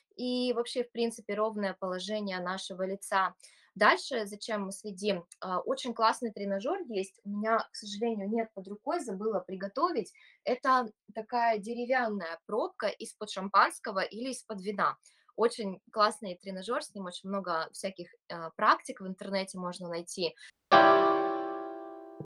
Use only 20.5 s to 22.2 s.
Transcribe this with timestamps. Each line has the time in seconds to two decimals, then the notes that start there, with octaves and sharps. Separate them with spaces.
20.72 E4 F4 G4 C#5 D5